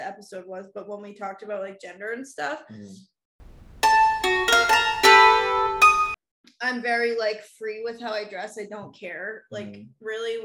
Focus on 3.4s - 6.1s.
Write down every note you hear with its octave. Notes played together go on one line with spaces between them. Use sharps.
A5
F#4
A#4 F5
A5 A#5
G4 A4 B4
D#6